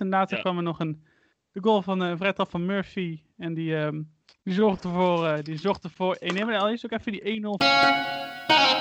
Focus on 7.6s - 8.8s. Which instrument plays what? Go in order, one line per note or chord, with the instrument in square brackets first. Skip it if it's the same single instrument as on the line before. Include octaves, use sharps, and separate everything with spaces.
[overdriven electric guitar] C#4 [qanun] F5
[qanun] F#5
[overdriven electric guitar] D#4 [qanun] F#5
[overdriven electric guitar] C#4
C4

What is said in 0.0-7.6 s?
En later Ja. kwam er nog een de goal van uh, vrij trap van Murphy. En die, ehm, Die zorgde voor, eh, die zorgde voor 1 nee, maar is ook even die 1-0